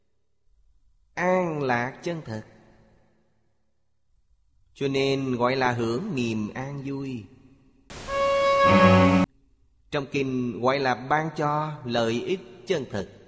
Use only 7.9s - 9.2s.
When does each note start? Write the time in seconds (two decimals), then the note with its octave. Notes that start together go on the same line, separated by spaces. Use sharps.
8.11 C#5
8.64 G2 F#3 C#4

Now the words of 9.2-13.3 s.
Trong kinh gọi là ban cho lợi ích chân thật